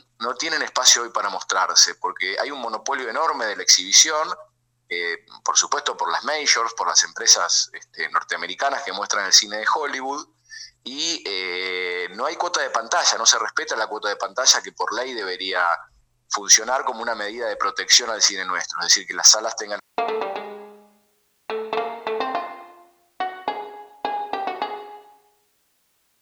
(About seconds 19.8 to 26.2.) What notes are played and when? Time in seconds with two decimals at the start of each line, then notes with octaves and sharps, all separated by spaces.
19.98 A#3
20.08 A3
20.21 G3
20.36 G#3
21.50 A3
21.73 A3
21.77 A#3
22.07 A3
22.20 C4
22.35 F4
23.20 F#4
23.48 G#4
24.05 G#4
24.33 G4
24.47 F#4
24.62 G#4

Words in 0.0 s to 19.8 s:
no tienen espacio hoy para mostrarse, porque hay un monopolio enorme de la exhibición, eh, por supuesto por las majors, por las empresas este, norteamericanas que muestran el cine de Hollywood, y eh, no hay cuota de pantalla, no se respeta la cuota de pantalla que por ley debería funcionar como una medida de protección al cine nuestro, es decir, que las salas tengan